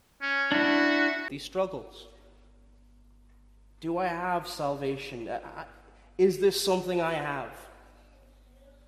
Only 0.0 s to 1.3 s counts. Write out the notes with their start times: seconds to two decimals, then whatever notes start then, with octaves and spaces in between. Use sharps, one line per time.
0.22 C#4
0.52 D4 E4 F#4